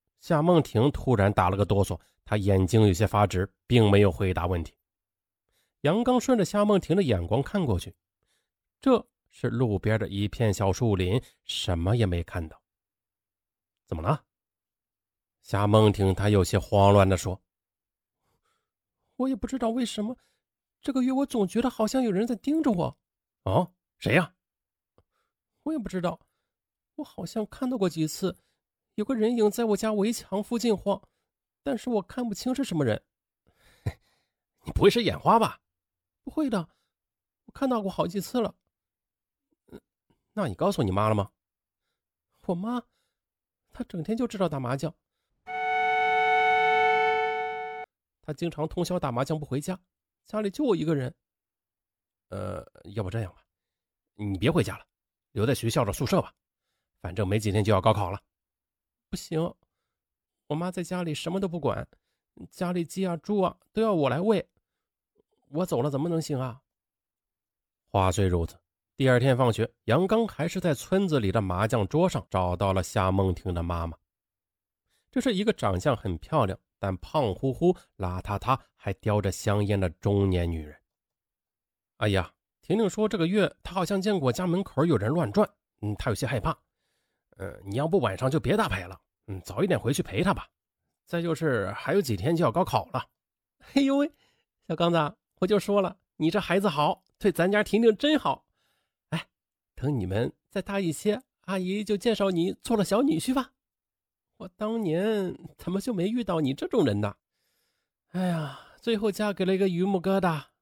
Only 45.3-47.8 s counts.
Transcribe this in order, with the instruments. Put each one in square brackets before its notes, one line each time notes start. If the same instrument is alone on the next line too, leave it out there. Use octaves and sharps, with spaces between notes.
[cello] A4 F#5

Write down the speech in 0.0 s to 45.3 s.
夏梦婷突然打了个哆嗦，她眼睛有些发直，并没有回答问题。杨刚顺着夏梦婷的眼光看过去，这是路边的一片小树林，什么也没看到。怎么了？夏梦婷她有些慌乱地说：“我也不知道为什么，这个月我总觉得好像有人在盯着我。哦，谁呀？我也不知道，我好像看到过几次。”有个人影在我家围墙附近晃，但是我看不清是什么人。你不会是眼花吧？不会的，我看到过好几次了。那你告诉你妈了吗？我妈，她整天就知道打麻将，